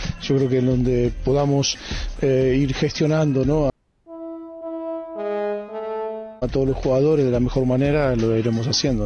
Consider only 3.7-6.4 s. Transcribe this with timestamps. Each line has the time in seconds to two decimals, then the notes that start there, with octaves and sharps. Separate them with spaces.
4.08 E4
4.61 E4
5.16 G#3
5.69 A3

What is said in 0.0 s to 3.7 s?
Yo creo que en donde podamos eh, ir gestionando ¿no?